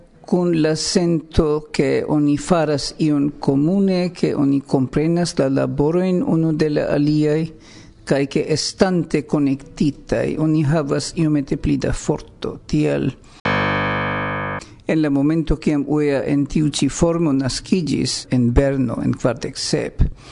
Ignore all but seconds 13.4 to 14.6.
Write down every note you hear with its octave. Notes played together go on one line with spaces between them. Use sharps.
G1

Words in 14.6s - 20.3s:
en la momento kiam UEA en tiu ci formo nascigis en Berno en quartec sep